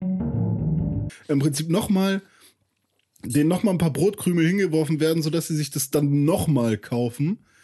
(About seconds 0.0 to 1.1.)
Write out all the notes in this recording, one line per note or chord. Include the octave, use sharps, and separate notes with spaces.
F#3
D2 C#3 E3 A#3
A2 F3 A#3
B1 D#3 F3
F1 G#2 C3 D4
A1